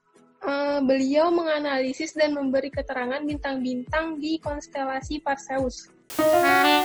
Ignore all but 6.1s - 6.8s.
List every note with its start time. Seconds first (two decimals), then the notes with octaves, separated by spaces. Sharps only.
6.19 D#4
6.33 F4
6.43 C#4
6.48 F#4
6.63 D4